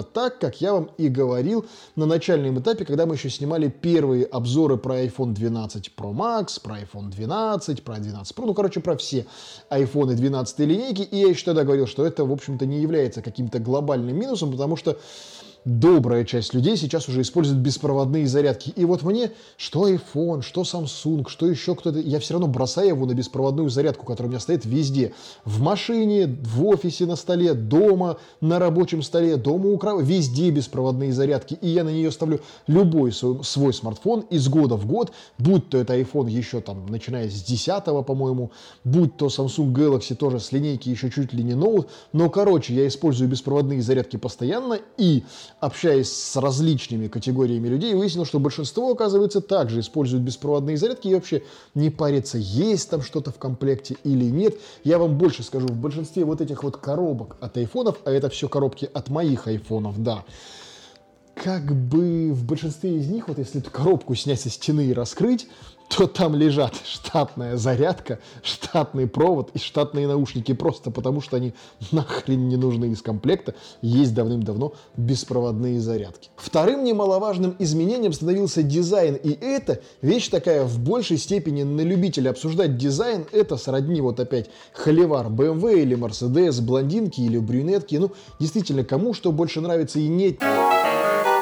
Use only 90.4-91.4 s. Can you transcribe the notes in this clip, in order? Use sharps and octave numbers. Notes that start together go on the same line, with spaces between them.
A2 G#3 A3 B3 C#4
F#4 A#4 G#5
E5 G#5
D#3 E3 A#3 C#5 D#5 A5
D#3 F#3 G#3
G4 B4 A5 A#5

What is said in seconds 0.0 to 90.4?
так, как я вам и говорил на начальном этапе, когда мы еще снимали первые обзоры про iPhone 12 Pro Max, про iPhone 12, про 12 Pro, ну короче про все iPhone 12 линейки. И я еще тогда говорил, что это в общем-то не является каким-то глобальным минусом, потому что добрая часть людей сейчас уже использует беспроводные зарядки. И вот мне, что iPhone, что Samsung, что еще кто-то, я все равно бросаю его на беспроводную зарядку, которая у меня стоит везде. В машине, в офисе на столе, дома, на рабочем столе, дома у крава, везде беспроводные зарядки. И я на нее ставлю любой свой, свой смартфон из года в год, будь то это iPhone еще там, начиная с 10 по-моему, будь то Samsung Galaxy тоже с линейки еще чуть ли не ноут. Но, короче, я использую беспроводные зарядки постоянно и общаясь с различными категориями людей, выяснил, что большинство, оказывается, также используют беспроводные зарядки и вообще не парится, есть там что-то в комплекте или нет. Я вам больше скажу, в большинстве вот этих вот коробок от айфонов, а это все коробки от моих айфонов, да, как бы в большинстве из них, вот если эту коробку снять со стены и раскрыть, то там лежат штатная зарядка, штатный провод и штатные наушники, просто потому что они нахрен не нужны из комплекта, есть давным-давно беспроводные зарядки. Вторым немаловажным изменением становился дизайн, и это вещь такая в большей степени на любителя. Обсуждать дизайн это сродни вот опять холивар BMW или Mercedes, блондинки или брюнетки, ну действительно, кому что больше нравится и нет